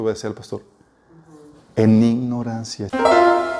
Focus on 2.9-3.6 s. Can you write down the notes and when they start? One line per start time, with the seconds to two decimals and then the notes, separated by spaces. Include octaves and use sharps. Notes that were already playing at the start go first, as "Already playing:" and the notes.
2.93 C4
2.99 A#4
3.05 E5
3.11 F4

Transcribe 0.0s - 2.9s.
obedecer al pastor. En ignorancia,